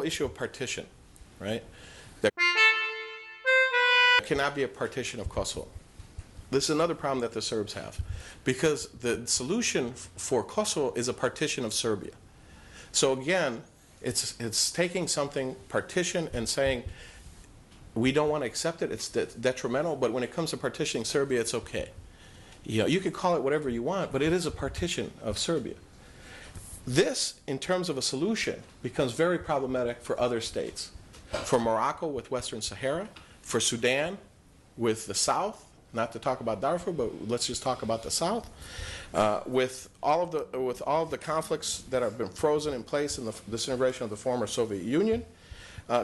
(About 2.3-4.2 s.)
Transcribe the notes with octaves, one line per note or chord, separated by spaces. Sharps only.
F4
A4
C5
B4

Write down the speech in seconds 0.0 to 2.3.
issue of partition, right? There